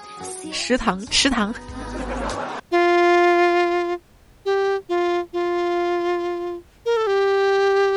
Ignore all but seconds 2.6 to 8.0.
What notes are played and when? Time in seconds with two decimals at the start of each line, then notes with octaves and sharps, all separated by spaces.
2.71 F4
4.45 G4
4.89 F4
5.33 F4
6.86 A#4
6.97 A4
7.07 G4